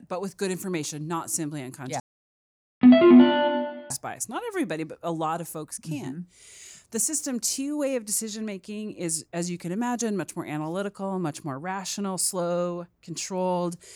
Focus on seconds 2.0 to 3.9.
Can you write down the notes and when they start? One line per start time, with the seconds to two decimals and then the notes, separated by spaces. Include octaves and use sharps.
2.83 B3
2.92 E5
3.01 F4
3.10 B3
3.20 D4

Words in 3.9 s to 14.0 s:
Mm-hmm. bias. Not everybody, but a lot of folks can. The system two way of decision making is, as you can imagine, much more analytical, much more rational, slow, controlled,